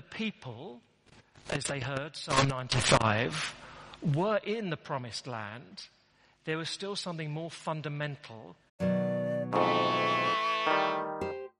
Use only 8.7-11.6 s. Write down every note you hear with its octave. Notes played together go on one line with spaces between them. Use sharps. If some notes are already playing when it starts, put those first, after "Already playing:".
B2 D#3 F#3 D5
F2 G#2 E3 A3 C#6
D#3 G3
G4 C5